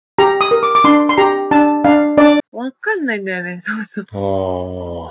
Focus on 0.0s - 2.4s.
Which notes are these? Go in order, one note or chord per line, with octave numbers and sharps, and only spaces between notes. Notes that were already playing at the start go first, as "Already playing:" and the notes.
G4 A#5
D#6
A#4
D6
D6
D4 C6
C6
G4 A#5
D4 A5
D4 F5
D4 D5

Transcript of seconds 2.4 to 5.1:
わかんないんだよね。そうそう。